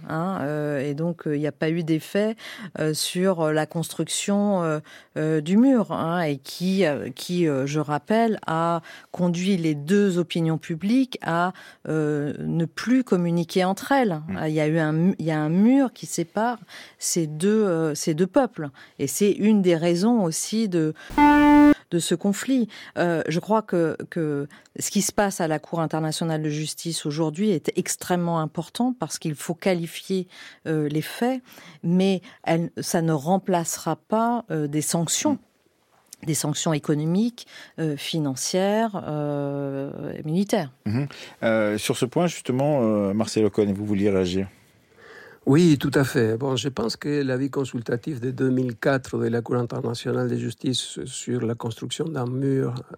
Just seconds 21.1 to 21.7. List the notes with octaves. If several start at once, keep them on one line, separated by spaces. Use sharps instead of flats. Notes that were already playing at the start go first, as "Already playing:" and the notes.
D4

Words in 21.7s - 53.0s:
de ce conflit. je crois que, que ce qui se passe à la Cour internationale de justice aujourd'hui est extrêmement important parce qu'il faut qualifier euh, les faits, mais elle, ça ne remplacera pas euh, des sanctions des sanctions économiques, euh, financières euh, et militaires. Mhm. Euh, sur ce point, justement, Marcelo Cohen, vous vouliez réagir? Oui, tout à fait. Bon, je pense que l'avis consultatif de 2004 de la Cour internationale de justice sur la construction d'un mur